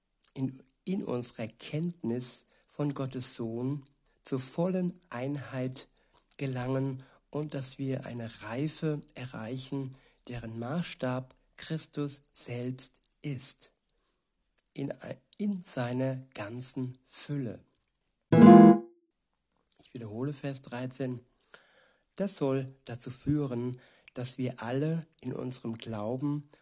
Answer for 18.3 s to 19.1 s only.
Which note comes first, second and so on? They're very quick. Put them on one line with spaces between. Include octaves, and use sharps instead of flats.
E3 A#3 G#3 F4